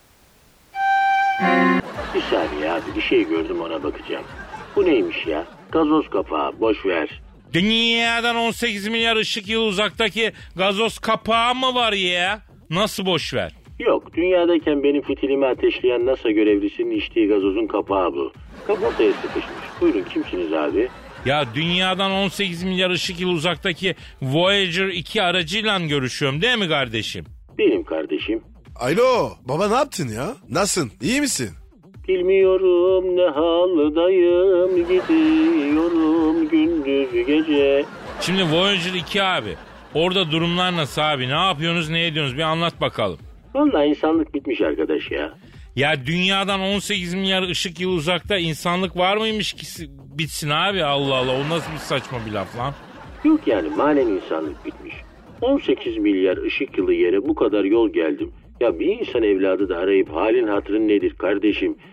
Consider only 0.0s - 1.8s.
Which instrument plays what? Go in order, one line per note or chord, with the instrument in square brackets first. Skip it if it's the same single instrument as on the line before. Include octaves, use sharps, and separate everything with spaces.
[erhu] G5
[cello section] F#3 C4 F4